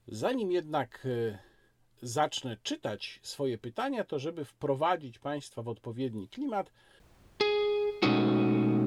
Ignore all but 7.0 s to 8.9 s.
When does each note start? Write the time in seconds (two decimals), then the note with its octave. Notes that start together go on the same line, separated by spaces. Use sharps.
7.41 G#4
8.03 B2 G#3 A3 C#4 D#4 F#4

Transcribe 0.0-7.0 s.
Zanim jednak e, zacznę czytać swoje pytania, to żeby wprowadzić Państwa w odpowiedni klimat,